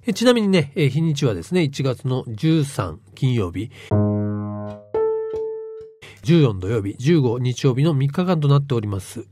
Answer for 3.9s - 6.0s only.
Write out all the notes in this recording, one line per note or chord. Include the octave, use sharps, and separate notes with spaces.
G#2
A4
A4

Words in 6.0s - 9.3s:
14土曜日、15日曜日の3日間となっております。